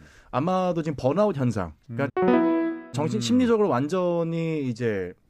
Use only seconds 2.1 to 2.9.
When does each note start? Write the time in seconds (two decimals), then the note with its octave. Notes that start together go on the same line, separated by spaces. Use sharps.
2.17 F#4
2.22 F#3
2.28 B3
2.33 E4